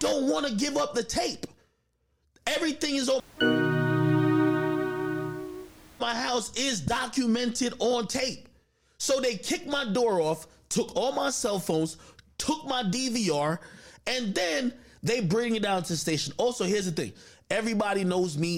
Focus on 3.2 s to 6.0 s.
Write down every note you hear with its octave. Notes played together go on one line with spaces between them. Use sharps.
B2 D#3 D#4 F#4 F#6